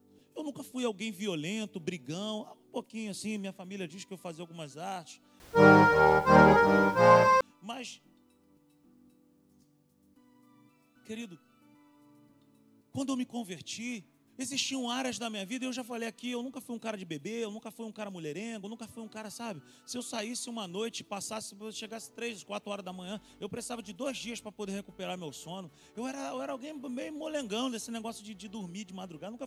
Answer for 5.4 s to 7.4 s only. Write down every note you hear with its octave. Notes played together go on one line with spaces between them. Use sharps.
G#2 D#3 G3 A#4
D#2 D#3 G3
D#2 D#3 G3 C5
A#4
G#4
A#4
G2 D#3 G3
A#2 F3 G#3 C5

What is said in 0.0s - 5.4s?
Eu nunca fui alguém violento, brigão, pouquinho assim. Minha família diz que eu fazia algumas artes,